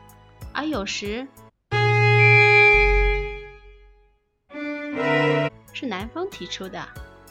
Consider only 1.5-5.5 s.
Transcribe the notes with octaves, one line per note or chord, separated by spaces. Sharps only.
A#2 G#4
D7
F#1
D4
D3 C4 A#4 B4 E5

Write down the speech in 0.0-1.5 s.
而有时